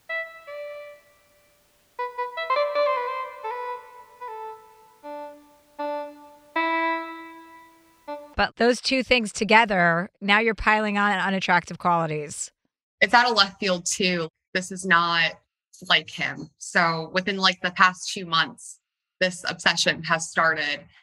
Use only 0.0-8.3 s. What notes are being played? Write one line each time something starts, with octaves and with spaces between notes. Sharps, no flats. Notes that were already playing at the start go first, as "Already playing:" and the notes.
E5
D5
B4
B4
E5
C5
D5
D5
C5
B4
C5
A4
B4
B4
A4
D4
D4
E4
D4